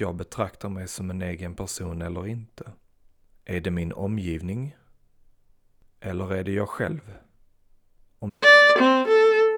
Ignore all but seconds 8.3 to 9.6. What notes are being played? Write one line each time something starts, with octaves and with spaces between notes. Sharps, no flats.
D5
C4
A4